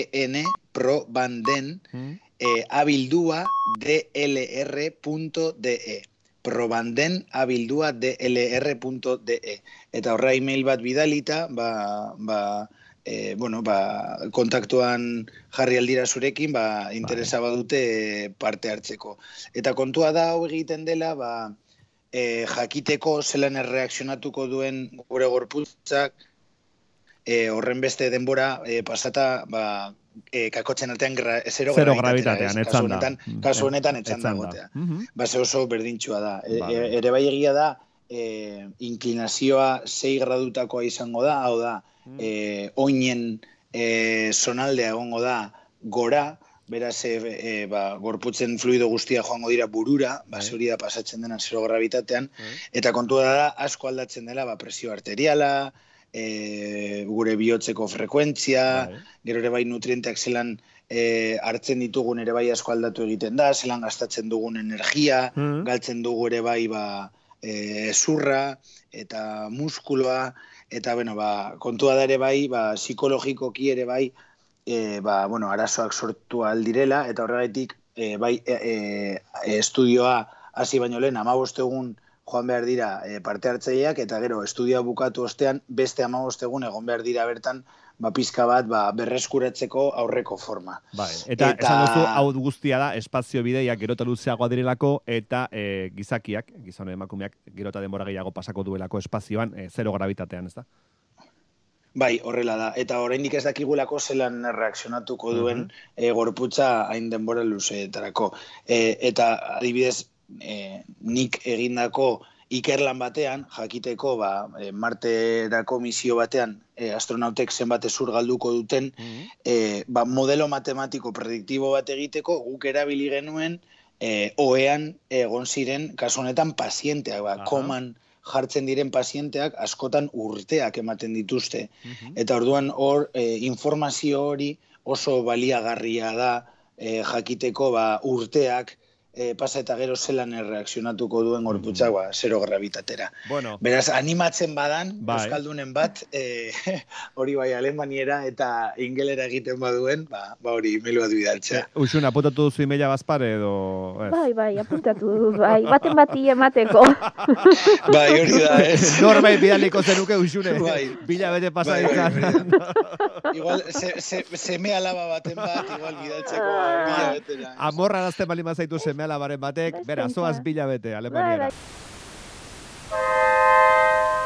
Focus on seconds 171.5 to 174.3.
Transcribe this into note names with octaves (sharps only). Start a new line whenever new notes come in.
C5 D#5 A5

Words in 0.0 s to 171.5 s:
probanden, mm. E, abildua, D-L-R.de probanden abildua dlr.de. Eta horra email bat bidalita, ba, ba, e, bueno, ba, kontaktuan jarri aldira zurekin, ba, interesa badute parte hartzeko. Eta kontua da hau egiten dela, ba, e, jakiteko zelan erreakzionatuko duen gure gorputzak, e, horren beste denbora e, pasata, ba, e, kakotzen artean gra, zero, zero gravitatean, ez, kasu honetan, mm, kasu honetan etzan gotea. Mm -hmm. Base oso berdintxua da. E, e, ere bai egia da, e, inklinazioa zei gradutakoa izango da, hau da, mm. e, oinen e, sonaldea egongo da gora, beraz, e, e, ba, gorputzen fluido guztia joango dira burura, ba, hori da pasatzen dena zero gravitatean, eta kontua da, asko aldatzen dela, ba, presio arteriala, e, gure bihotzeko frekuentzia, bai. gero ere bai nutrienteak zelan e, hartzen ditugun ere bai asko aldatu egiten da, zelan gastatzen dugun energia, mm galtzen dugu ere bai ba, e, zurra eta muskuloa, eta bueno, ba, kontua da ere bai, ba, psikologikoki ere bai, e, ba, bueno, arazoak sortu aldirela, eta horregaitik e, bai e, e, estudioa hasi baino lehen, amaboste egun joan behar dira e, parte hartzaileak eta gero estudia bukatu ostean beste 15 egun egon behar dira bertan ba, pizka bat ba, berreskuratzeko aurreko forma. Bai, eta, eta... esan duzu, hau guztia da, espazio bideiak gerota luzeagoa direlako, eta e, gizakiak, gizone emakumeak, gerota denbora gehiago pasako duelako espazioan, e, zero gravitatean, ez da? Bai, horrela da. Eta oraindik ez dakigulako zelan reakzionatuko duen uh -huh. e, gorputza hain denbora luzeetarako. E, eta adibidez, e, nik egindako ikerlan batean, jakiteko ba, e, Marterako misio batean e, astronautek zenbat ezur galduko duten, e, ba, modelo matematiko prediktibo bat egiteko guk erabili genuen e, oean egon ziren kasu honetan pazienteak, ba, koman jartzen diren pazienteak askotan urteak ematen dituzte. Eta orduan hor e, informazio hori oso baliagarria da e, jakiteko ba, urteak e, pasa eta gero zelan erreakzionatuko duen gorputza, ba, zero gravitatera. Bueno. Beraz, animatzen badan, bai. Euskaldunen bat, e, hori bai alemaniera eta ingelera egiten baduen, ba, ba hori melu bat bidaltzea. E, Uxun, apuntatu duzu imeia bazpare edo... Bai, bai, apuntatu duzu, bai, baten bati emateko. bai, hori da, ez. Norbait bidaliko zenuke, Uxune, bai. bila bete pasa bai, bai, bai, igual, se, se, se me alaba baten bat, igual bidaltzeko bila betera. Amorra dazte bali mazaitu seme alabaren batek, bera, zoaz bila bete, alemaniera.